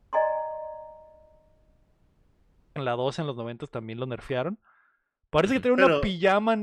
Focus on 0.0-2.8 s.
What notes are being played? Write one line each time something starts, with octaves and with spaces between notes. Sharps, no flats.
D5 D#5 G#5 A#5 C6